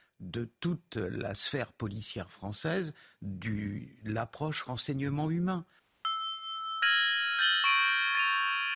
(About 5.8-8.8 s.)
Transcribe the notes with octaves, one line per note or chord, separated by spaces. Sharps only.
E6
F6 G#6 A#6 D#7 F#7
G6 A6 F#7 G7
C#6 D7 D#7
A6 D#7 F7